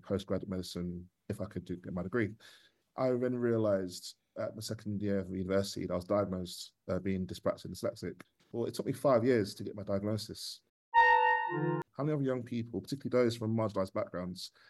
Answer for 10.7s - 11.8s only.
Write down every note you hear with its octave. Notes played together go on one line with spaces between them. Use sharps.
B4 A5 A#5
D3 E3 D#4 F4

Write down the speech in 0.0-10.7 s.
postgraduate medicine if I could do, get my degree. I then realized at my second year of university that I was diagnosed uh, being dyspraxic and dyslexic. Well, it took me five years to get my diagnosis.